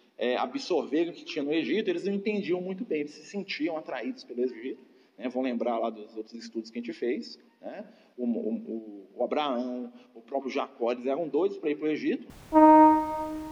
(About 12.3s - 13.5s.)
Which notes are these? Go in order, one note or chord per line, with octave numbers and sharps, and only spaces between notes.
D#4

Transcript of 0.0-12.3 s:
é, absorver o que tinha no Egito, eles não entendiam muito bem, eles se sentiam atraídos pelo Egito. Né? Vão lembrar lá dos outros estudos que a gente fez. Né? O, o, o, Abraão, o próprio Jacó, eles eram doidos para ir para o Egito,